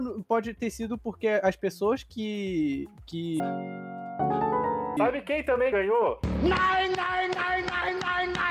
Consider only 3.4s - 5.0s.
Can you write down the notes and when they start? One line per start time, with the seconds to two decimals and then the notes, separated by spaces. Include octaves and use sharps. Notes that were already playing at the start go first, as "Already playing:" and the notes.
Already playing: C#3 F#3 A#3 C#4 F5
4.19 D2 D3 F3 A3 C#4 F#4 F#5
4.30 G#4 G#5
4.41 A4 A5
4.52 B4 B5
4.64 A#4 A#5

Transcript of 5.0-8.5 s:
Sabe quem também ganhou? Nine, nine, nine, nine, nine,